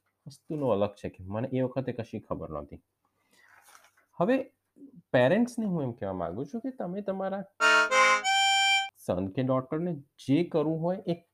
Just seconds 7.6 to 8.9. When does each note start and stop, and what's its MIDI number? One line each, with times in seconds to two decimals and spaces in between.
7.61 7.82 57
7.61 7.82 63
7.61 7.82 89
7.91 8.15 56
7.91 8.15 60
7.91 8.15 72
8.24 8.82 79